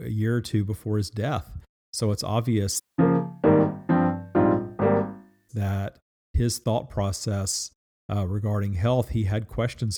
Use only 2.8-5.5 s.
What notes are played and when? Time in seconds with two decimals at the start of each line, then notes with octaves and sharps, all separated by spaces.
2.98 C#3 F3 A#3
3.44 G#1 G#2 D#3 G3 A#3
3.89 G2 F3 C4
4.35 A#1 G#2 G3 C4 F4
4.79 G#1 G3 A#3